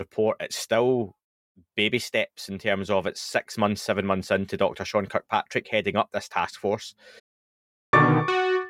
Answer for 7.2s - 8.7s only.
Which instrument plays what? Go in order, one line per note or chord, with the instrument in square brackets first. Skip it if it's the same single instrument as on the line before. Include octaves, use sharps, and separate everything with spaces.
[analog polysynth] B2 D3 D#3 [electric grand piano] C#6 D6 A6
[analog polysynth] F#4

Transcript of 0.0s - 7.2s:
report. It's still baby steps in terms of it's six months, seven months into Dr. Sean Kirkpatrick heading up this task force.